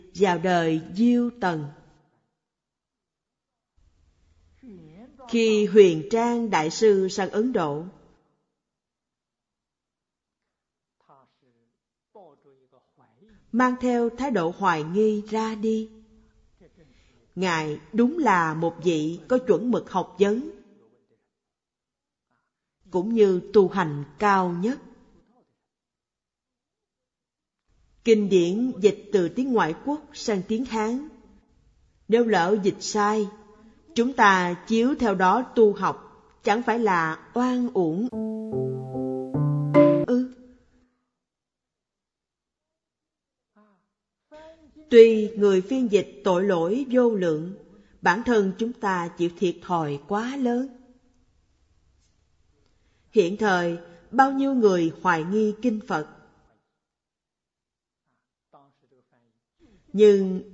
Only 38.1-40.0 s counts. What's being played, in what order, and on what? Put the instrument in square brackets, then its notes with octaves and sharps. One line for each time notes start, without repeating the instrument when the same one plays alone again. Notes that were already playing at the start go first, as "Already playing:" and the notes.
[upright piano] A3
C3
C4
D3
[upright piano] F3 [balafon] D4 D5